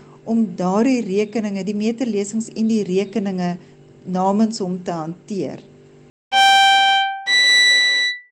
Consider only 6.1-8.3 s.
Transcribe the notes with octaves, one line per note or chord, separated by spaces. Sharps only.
G5
B6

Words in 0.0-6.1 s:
om daardie rekeninge, die meterlesings en die rekeninge namens hom te hanteer.